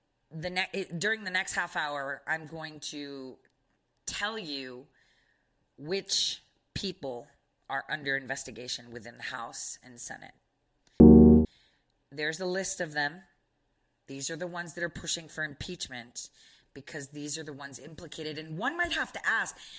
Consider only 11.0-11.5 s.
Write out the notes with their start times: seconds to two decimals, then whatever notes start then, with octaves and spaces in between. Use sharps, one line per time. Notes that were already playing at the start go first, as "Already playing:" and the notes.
Already playing: D#2 D#3 F#3